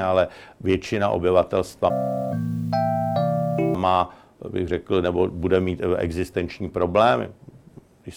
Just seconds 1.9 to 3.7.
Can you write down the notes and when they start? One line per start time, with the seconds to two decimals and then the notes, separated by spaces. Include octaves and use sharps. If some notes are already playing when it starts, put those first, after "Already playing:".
Already playing: C3 G3 C4 C5 D5 E5 F5
2.31 A2 E3 A#3
2.73 E5 G5
3.16 C3 E3 A#3 D5 F5
3.58 E4 G4